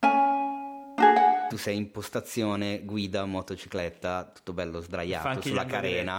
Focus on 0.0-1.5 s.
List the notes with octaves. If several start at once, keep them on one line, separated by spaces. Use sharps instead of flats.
C#4 G#5
D4 F#4 G#4
F#5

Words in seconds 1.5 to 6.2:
tu sei in postazione, guida, motocicletta, tutto bello sdraiato sulla carena.